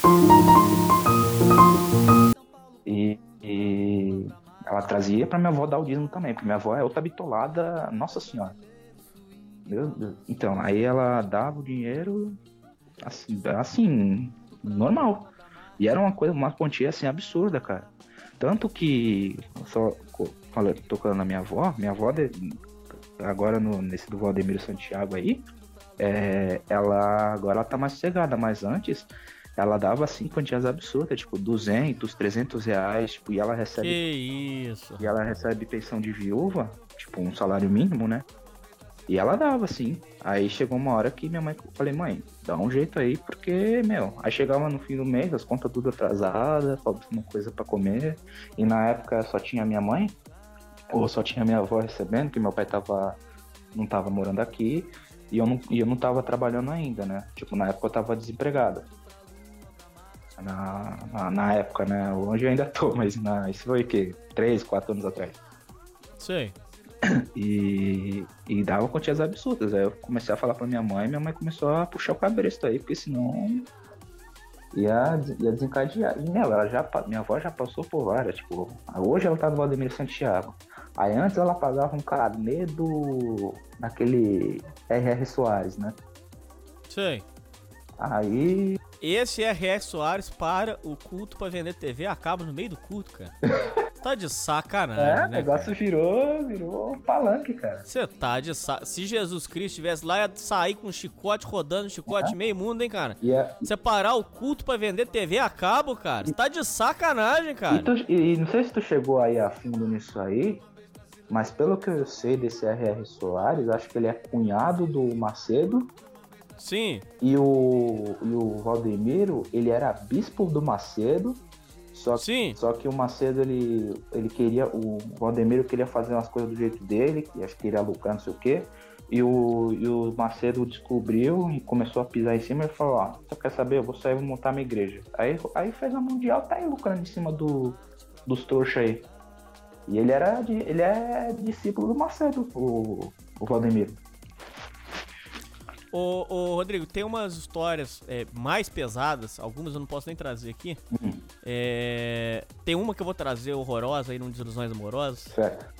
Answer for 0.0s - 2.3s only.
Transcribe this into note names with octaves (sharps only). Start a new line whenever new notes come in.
F3 C6
G#2
A#5
F3
A#5
G#2 C6
F3
F3 C6
A#2 D#6
A#2
F3
D#6
F3 C6
F3
A#2
A#2 D#6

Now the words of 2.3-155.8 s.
E, e ela trazia pra minha avó dar o dízimo também, porque minha avó é outra bitolada, nossa senhora. Então, aí ela dava o dinheiro assim, assim, normal. E era uma coisa, uma quantia assim absurda, cara. Tanto que, só falando, tocando na minha avó, minha avó, agora no, nesse do Valdemiro Santiago aí, é, ela agora ela tá mais sossegada, mas antes ela dava assim quantias absurdas, tipo 200, 300 reais, tipo, e ela recebe Que isso. e ela recebe pensão de viúva, tipo um salário mínimo, né? E ela dava, assim. Aí chegou uma hora que minha mãe, falei, mãe, dá um jeito aí, porque, meu, aí chegava no fim do mês, as contas tudo atrasadas, faltando coisa pra comer. E na época só tinha minha mãe, ou só tinha minha avó recebendo, que meu pai tava, não tava morando aqui, e eu não, e eu não tava trabalhando ainda, né? Tipo, na época eu tava desempregado. Na, na, na época, né? Hoje eu ainda tô, mas na, isso foi o quê? Três, quatro anos atrás. Sei. E, e dava quantias absurdas. Aí eu comecei a falar pra minha mãe, minha mãe começou a puxar o cabresto aí, porque senão ia, ia desencadear. E meu, ela já, minha avó já passou por várias, tipo, hoje ela tá no Valdemiro Santiago. Aí antes ela pagava um carnê do. daquele R.R. Soares, né? Sei. Aí. Esse é R.R. Soares para o culto pra vender TV acaba no meio do culto, cara. tá de sacanagem, É, o né? negócio virou, virou um palanque, cara. Você tá de sa... Se Jesus Cristo estivesse lá, ia sair com um chicote rodando, um chicote meio mundo, hein, cara? E, é- Separar o culto pra vender TV a cabo, cara. Você tá de sacanagem, E, cara. tu- e- e não sei se tu chegou aí a fundo nisso aí, mas pelo que eu sei desse R.R. Soares, acho que ele é cunhado do Macedo Sim. e o, e o Valdemiro, ele era bispo do Macedo, só, Sim. só que o Macedo, ele, ele queria, o Valdemiro queria fazer umas coisas do jeito dele, que acho que ele ia lucrar, não sei o quê, e o, e o Macedo descobriu e começou a pisar em cima e falou, ó, você quer saber, eu vou sair e vou montar minha igreja. Aí, aí fez a mundial, tá aí lucrando em cima do, dos trouxas aí. E ele era de- ele é discípulo do Macedo, o, o Valdemiro. Ô, ô, Rodrigo, tem umas histórias é, mais pesadas, algumas eu não posso nem trazer aqui. É, tem uma que eu vou trazer horrorosa aí num Desilusões Amorosas, Certo.